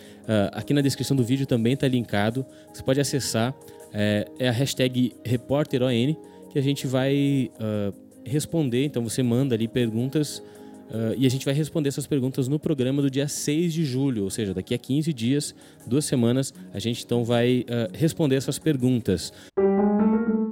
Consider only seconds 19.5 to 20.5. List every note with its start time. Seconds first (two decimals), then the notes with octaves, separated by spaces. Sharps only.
19.57 G3 G4
19.77 G#3 G#4
19.99 A3 A4
20.13 A#3 A#4
20.26 A3 A4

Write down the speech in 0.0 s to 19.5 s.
Uh, aqui na descrição do vídeo também está linkado. Você pode acessar. É, é a hashtag RepórterON, que a gente vai uh, responder. Então você manda ali perguntas Uh, e a gente vai responder essas perguntas no programa do dia 6 de julho, ou seja, daqui a 15 dias, duas semanas, a gente então vai uh, responder essas perguntas.